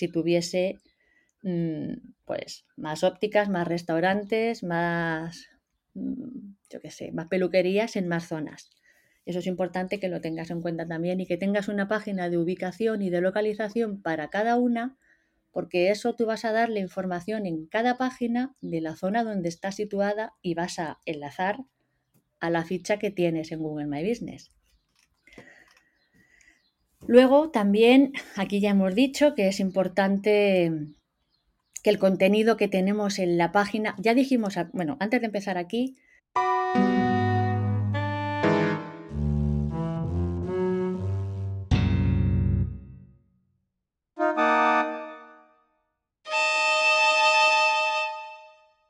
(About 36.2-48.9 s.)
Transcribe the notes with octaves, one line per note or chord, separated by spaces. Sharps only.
F#4 B5 D6
G3 B3
G#2
D4
D#3 E3 G#3
D2
E3
F2
F#3
G2
C2 F#2 A#2 C#3
D#4 F4
A#3 D#4 F#5 A5 D6 D#6
D#5 A5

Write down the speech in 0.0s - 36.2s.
Si tuviese mm, pues más ópticas, más restaurantes, más mm, yo qué sé, más peluquerías en más zonas. Eso es importante que lo tengas en cuenta también y que tengas una página de ubicación y de localización para cada una, porque eso tú vas a darle información en cada página de la zona donde está situada y vas a enlazar a la ficha que tienes en Google My Business. Luego también, aquí ya hemos dicho que es importante que el contenido que tenemos en la página, ya dijimos, bueno, antes de empezar aquí,